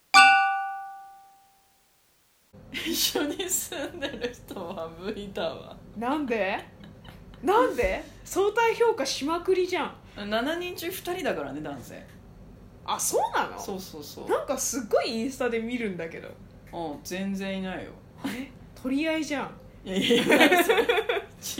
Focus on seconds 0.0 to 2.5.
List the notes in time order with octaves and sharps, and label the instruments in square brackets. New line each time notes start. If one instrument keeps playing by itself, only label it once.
[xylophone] G5 D6 F#6 E7 F7